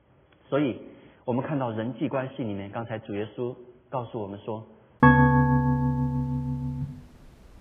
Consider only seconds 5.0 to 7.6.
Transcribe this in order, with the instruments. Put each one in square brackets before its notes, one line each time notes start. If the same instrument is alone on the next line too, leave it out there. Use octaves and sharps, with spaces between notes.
[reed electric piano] D2 C#3 B3 A5 C#6 G#6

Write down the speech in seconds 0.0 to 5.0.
所以，我们看到人际关系里面，刚才主耶稣告诉我们说，